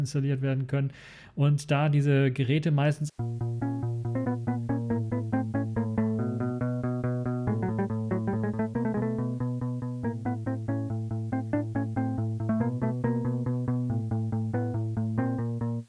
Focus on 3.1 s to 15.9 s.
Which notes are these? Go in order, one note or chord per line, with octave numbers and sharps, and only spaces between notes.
A#2
A#2
A#2 C#4
A#2
A#2
C4
A#2 B3
A#2 B3
A#2 C#4
A2 A#3
A2 B3
A2 C4
A2 C#4
A2 A#3
A2 A3
B2
B2
B2
B2
B2
B2
A2 G#3
F#3
A2
G3
A2
A2 F#3
G3
A2
G#3
A2
A3
B2 A#3
A3
G#3
B2
A3
B2
B2
B2
B2
A2 A#3
A2 B3
A2 C4
A2 C#4
A2
A2
A2 C4
A2 D4
A2 C#4
A2 C4
A2
A2
A3
B2 A#3
B2 A3
B2 A#3
B2
B2
B2
A2
A2
A2
A2 B3
A2
A2
A#2 C4
A#2
A#2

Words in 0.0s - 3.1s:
installiert werden können. Und da diese Geräte meistens